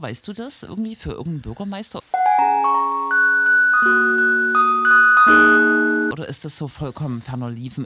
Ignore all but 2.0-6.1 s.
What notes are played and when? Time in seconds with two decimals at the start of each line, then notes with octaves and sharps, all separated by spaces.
2.14 F#5
2.26 G#5
2.39 C#4 G#4 A#5
2.64 C#6
2.74 A#5
3.11 F#6
3.46 F#6
3.73 D#6
3.82 A#3 F#4 F#6
4.18 F#6
4.55 D#6
4.85 F#6
4.91 D#6
5.17 D#6
5.27 A#3 D#4 G#4 F#6